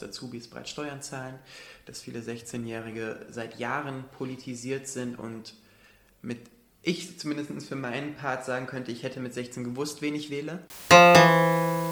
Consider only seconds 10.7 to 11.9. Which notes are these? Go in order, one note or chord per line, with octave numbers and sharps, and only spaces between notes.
F3
E3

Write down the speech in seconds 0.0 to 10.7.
Azubis bereits Steuern zahlen, dass viele 16-Jährige seit Jahren politisiert sind und mit ich zumindest für meinen Part sagen könnte, ich hätte mit 16 gewusst, wen ich wähle.